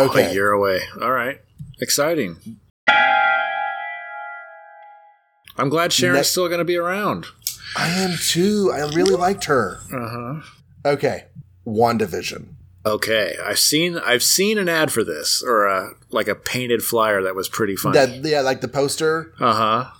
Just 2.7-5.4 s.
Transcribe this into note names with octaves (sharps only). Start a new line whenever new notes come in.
E5 F5 G5 G#5